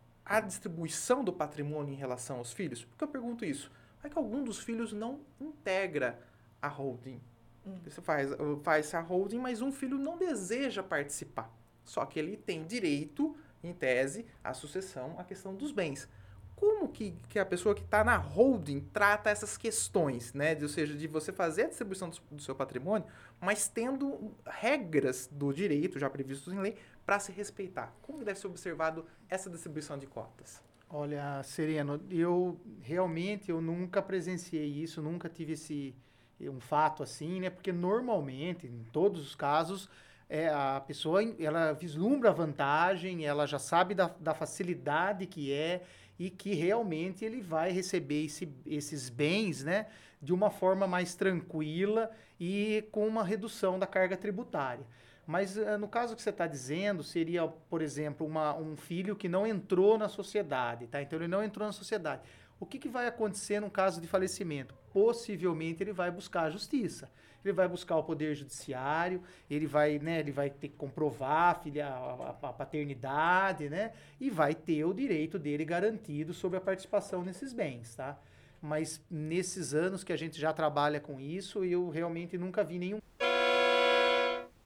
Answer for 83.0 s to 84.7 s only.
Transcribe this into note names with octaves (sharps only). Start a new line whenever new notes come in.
B3 E4 F4 B4 C#5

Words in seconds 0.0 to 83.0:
à distribuição do patrimônio em relação aos filhos? Por que eu pergunto isso? É que algum dos filhos não integra a holding. Você faz, faz a holding, mas um filho não deseja participar. Só que ele tem direito, em tese, à sucessão, à questão dos bens. Como que, que a pessoa que está na holding trata essas questões, né? De, ou seja, de você fazer a distribuição do, do seu patrimônio, mas tendo regras do direito já previstos em lei para se respeitar. Como deve ser observado essa distribuição de cotas? Olha, Sereno, eu realmente eu nunca presenciei isso, nunca tive esse um fato assim, né? Porque normalmente, em todos os casos, é, a pessoa ela vislumbra a vantagem, ela já sabe da, da facilidade que é e que realmente ele vai receber esse, esses bens né, de uma forma mais tranquila e com uma redução da carga tributária. Mas uh, no caso que você está dizendo, seria, por exemplo, uma, um filho que não entrou na sociedade, tá? Então ele não entrou na sociedade. O que, que vai acontecer no caso de falecimento? Possivelmente ele vai buscar a justiça. Ele vai buscar o poder judiciário, ele vai, né, ele vai ter que comprovar a, filha, a, a paternidade, né? E vai ter o direito dele garantido sobre a participação nesses bens, tá? Mas nesses anos que a gente já trabalha com isso, eu realmente nunca vi nenhum